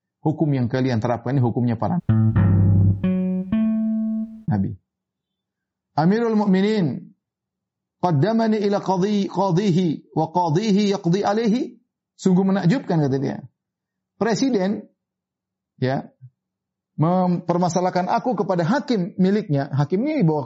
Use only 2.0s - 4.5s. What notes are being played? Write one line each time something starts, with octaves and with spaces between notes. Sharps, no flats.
A2
A1 G2 E3 F#3
F#3
A3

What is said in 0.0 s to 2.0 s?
Hukum yang kalian terapkan ini hukumnya para